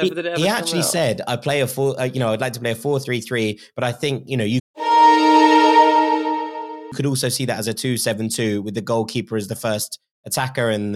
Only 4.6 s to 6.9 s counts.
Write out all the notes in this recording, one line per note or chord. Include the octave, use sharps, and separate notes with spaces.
D#4 A4 A#4 A#5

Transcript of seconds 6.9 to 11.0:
could also see that as a two-seven-two with the goalkeeper as the first attacker and